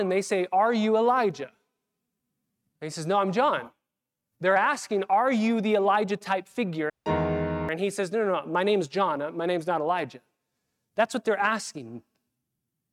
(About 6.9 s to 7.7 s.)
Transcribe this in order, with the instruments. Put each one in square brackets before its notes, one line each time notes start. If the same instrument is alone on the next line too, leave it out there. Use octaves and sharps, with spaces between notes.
[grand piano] E2 D#3 G#3 A#5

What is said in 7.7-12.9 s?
And he says, No, no, no, my name's John. Uh, my name's not Elijah. That's what they're asking.